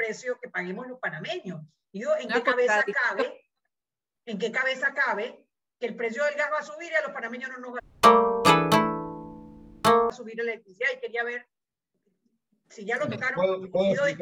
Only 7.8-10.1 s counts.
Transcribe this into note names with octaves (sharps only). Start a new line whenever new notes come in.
G3 A3 A#3 G4
E3 D4 G#4 A4 B4
A3 E4
A3 A#3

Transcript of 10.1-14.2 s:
a subir la electricidad. Y quería ver si ya lo tocaron,